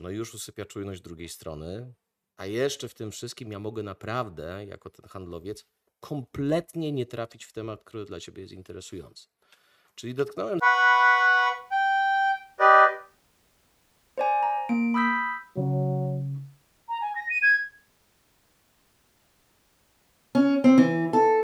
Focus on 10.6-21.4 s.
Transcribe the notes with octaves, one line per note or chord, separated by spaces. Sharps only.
B4 F#5 B5 C#6
G5
G4 B4 D5 D#5
C5 D5 G#5
A#5
A#3 D7
B5 D#6 E6 G6 B6
C#3 F#3
A#5
G#5
A#6
D#7
G#6
C#4
C4
E3
A4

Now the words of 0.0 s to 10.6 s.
no już usypia czujność drugiej strony, a jeszcze w tym wszystkim ja mogę naprawdę, jako ten handlowiec, kompletnie nie trafić w temat, który dla ciebie jest interesujący. Czyli dotknąłem